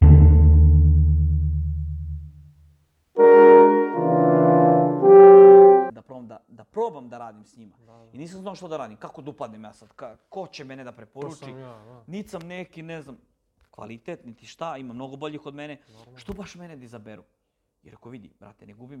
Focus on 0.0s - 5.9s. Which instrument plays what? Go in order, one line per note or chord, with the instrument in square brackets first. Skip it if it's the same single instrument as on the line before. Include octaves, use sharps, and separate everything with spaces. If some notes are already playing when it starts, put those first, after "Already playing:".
[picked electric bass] D#2 D3
[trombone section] G#3 D4 F#4 A#4
C#3 E3 A#3 D4 F4
F#3 C4 G4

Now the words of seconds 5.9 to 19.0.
да пробам да да пробам да радим с нима. Да, да. И не сум знам што да радим, како да месот јас сад, ко ќе мене да препоручи. Ни да. Нит сам неки, не знам, квалитет, ти шта, има многу бољи од мене. Нормально. Што баш мене да заберу? И реко види, брате, не губим